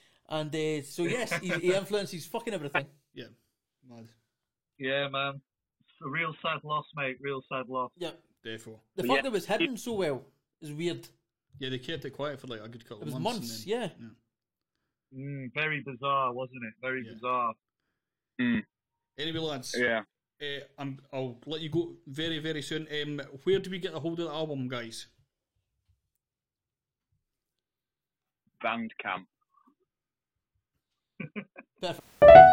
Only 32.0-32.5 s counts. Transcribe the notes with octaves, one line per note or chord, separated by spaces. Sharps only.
D5
E5
F#5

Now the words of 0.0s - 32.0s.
and uh, so yes, he, he influences fucking everything. Yeah, mad. Yeah, man. It's a real sad loss, mate. Real sad loss. Yeah. Therefore. The fact that it was hidden so well is weird. Yeah, they kept it quiet for like a good couple It was of months, months. and yeah. then- Mm, very bizarre, wasn't it? Very bizarre. Anyway, lads. Yeah. Uh, I'm, I'll let you go very, very soon. Um, where do we get a hold of the album, guys? Bandcamp. Perfect.